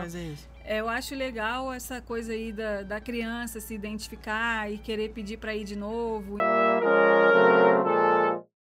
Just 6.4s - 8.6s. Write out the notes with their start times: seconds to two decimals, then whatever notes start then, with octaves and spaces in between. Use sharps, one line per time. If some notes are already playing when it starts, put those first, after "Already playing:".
Already playing: A#2 G3 A#3 E5
6.81 F3 G#3 C#4 A#4
7.32 C#3 F#3 A3 C4
7.83 A#2 F3 G#3 A4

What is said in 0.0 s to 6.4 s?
Trazer isso. É, eu acho legal essa coisa aí da, da criança se identificar e querer pedir pra ir de novo.